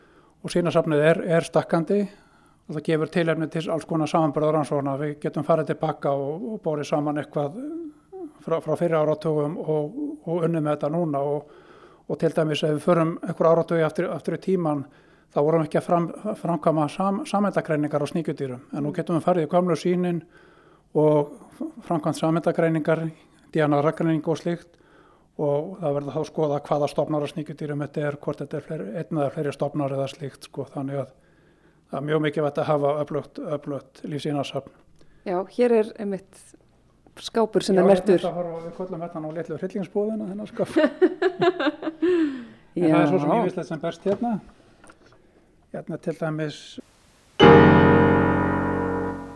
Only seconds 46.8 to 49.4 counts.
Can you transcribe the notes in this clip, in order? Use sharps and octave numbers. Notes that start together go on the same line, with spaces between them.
F#1 D#3 G3 A#3 G#4 F#7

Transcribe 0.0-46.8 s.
og sínasafnið er, er stakkandi og það gefur tilefni til alls konar samanbörður ansvona. Við getum farið tilbaka og, og borið saman eitthvað frá, frá fyrir áratugum og, og unnum með þetta núna og, og til dæmis ef við förum einhver áratugi aftur, aftur í tíman þá vorum við ekki að fram, framkama sam, samendagreiningar á sníkjudýrum en nú getum við farið í gamlu sínin og framkvæmt samendagreiningar, DNA-rækning og slikt og það verður þá skoða hvaða stopnar á sníkjudýrum þetta er, hvort þetta er fleiri, einn eða fleiri stopnar eða slikt sko, þannig að það er mjög mikið vett að hafa öflugt, öflugt lífsínarsafn. Já, hér er einmitt skápur sem Já, er mertur. Já, við kollum þetta nú litlu hryllingsbúðina þennan skáp. en það er svo sem ég visslega sem berst hérna. Hérna til dæmis